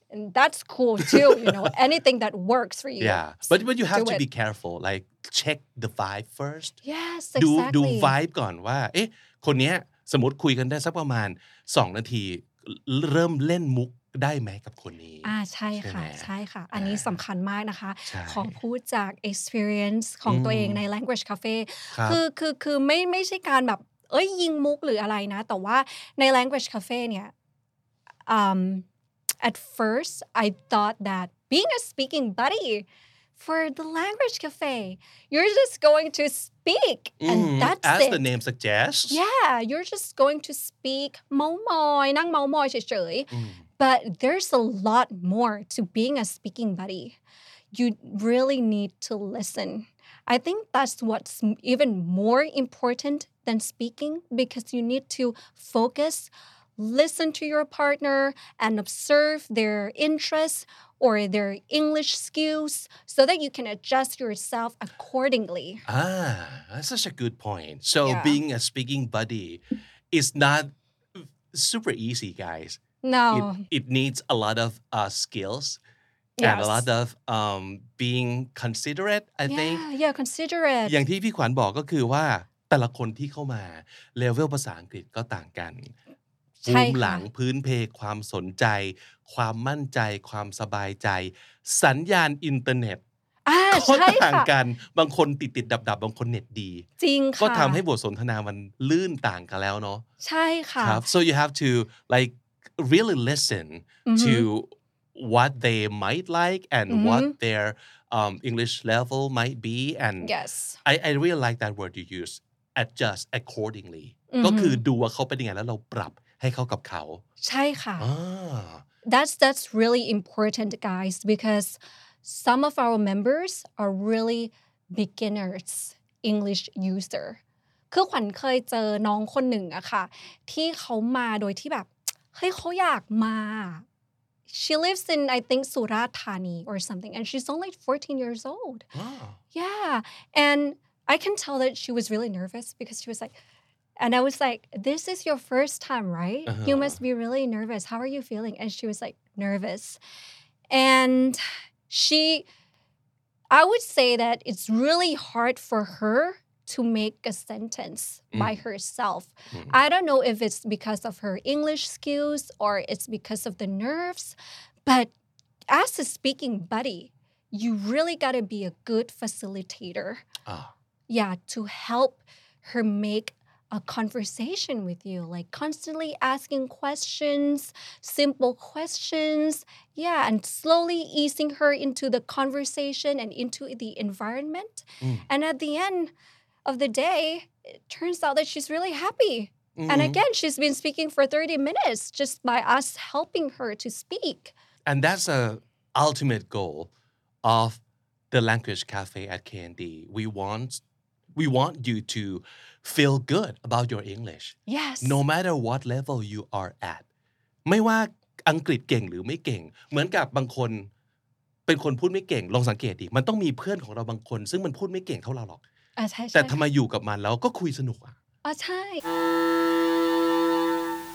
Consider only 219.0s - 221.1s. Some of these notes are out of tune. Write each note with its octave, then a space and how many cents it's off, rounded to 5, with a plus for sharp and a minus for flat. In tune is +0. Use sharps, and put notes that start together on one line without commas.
E3 +20 A5 +35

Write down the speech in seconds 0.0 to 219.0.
And that's cool too you know anything that works for you yeah but but you have do to it. be careful like check the vibe first yes ดูดู exactly vibe ก่อนว่าเอ๊ะ คนเนี้ยสมมติคุยกันได้สักประมาณ 2 นาที เริ่มเล่นมุก ได้ไหมกับคนนี้ อ่าใช่ค่ะใช่ไหมใช่ค่ะ อันนี้สำคัญมากนะคะใช่ขอพูดจาก experience ของตัวเองใน language cafe ครับคือคือคือไม่ไม่ใช่การแบบเอ้ยยิงมุกหรืออะไรนะ แต่ว่า ใน language cafe เนี่ย um, at first I thought that being a speaking buddy for the language cafe you're just going to speak and Mhm. that's as it the name suggests yeah you're just going to speak เมามอยนั่งเมามอยเฉยๆ อืม but there's a lot more to being a speaking buddy. You really need to listen. I think that's what's m- even more important than speaking because you need to focus, listen to your partner, and observe their interests or their English skills so that you can adjust yourself accordingly. Ah, that's such a good point. So Yeah. being a speaking buddy is not super easy, guys. No. It, it needs a lot of uh, skills and a Yes. lot of um, being considerate, I think. yeah, yeah, consider it. อย่างที่พี่ขวัญบอกก็คือว่าแต่ละคนที่เข้ามาเลเวลภาษาอังกฤษก็ต่างกัน ใช่ภูมิหลังค่ะพื้นเพความสนใจความมั่นใจความสบายใจสัญญาณอินเทอร์เน็ตอ่าก็ใช่ต่างค่ะกันบางคนติดติดดับดับๆบางคนเน็ตดีจริงค่ะ ก็ทำให้บทสนทนามัน ลื่นต่างกันแล้วเนาะ ใช่ค่ะครับ so you have to like really listen Mm-hmm. to what they might like and Mm-hmm. what their um, English level might be and yes I I really like that word you use adjust accordingly อือฮึก็คือดูว่าเขาเป็นยังไงแล้วเราปรับ ให้เข้ากับเขาใช่ค่ะอ่า that's that's really important guys because some of our members are really beginners English user คือขวัญเคยเจอน้องคนหนึ่งอะค่ะที่เขามาโดยที่แบบเฮ้ยเขาอยากมา she lives in I think Surat Thani or something and she's only 14 years old อ่า yeah. And I can tell that she was really nervous because she was like, and I was like, this is your first time, right? You uh-huh. must be really nervous. How are you feeling? And she was like, nervous. And she, I would say that it's really hard for her to make a sentence mm. by herself. Mm. I don't know if it's because of her English skills or it's because of the nerves, but as a speaking buddy, you really got to be a good facilitator. อ่า Yeah, to help her make a conversation with you, like constantly asking questions, simple questions. Yeah, and slowly easing her into the conversation and into the environment. Mm. And at the end of the day, it turns out that she's really happy. And mm-hmm. again, she's been speaking for 30 minutes just by us helping her to speak. and that's a ultimate goal of the language cafe at KND we want we want you to feel good about your English Yes. no matter what level you are at ไม่ว่าอังกฤษเก่งหรือไม่เก่ง เหมือนกับบางคนเป็นคนพูดไม่เก่งลองสังเกตดิมันต้องมีเพื่อนของเราบางคน ซึ่งมันพูดไม่เก่งเท่าเราหรอกอะใช่แต่ใช่ทำไมอยู่กับมันแล้วก็คุยสนุกอะอะใช่